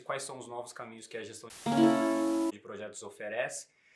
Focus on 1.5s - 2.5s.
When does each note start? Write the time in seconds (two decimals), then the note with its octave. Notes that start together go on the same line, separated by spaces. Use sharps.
1.66 A#3
1.72 C#4
1.77 E4
1.83 A4